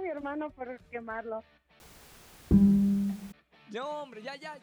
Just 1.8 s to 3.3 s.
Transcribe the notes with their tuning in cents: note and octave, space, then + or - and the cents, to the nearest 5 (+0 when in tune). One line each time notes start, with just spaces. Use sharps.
G3 +30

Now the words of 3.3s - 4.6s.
No, hombre, ya, ya,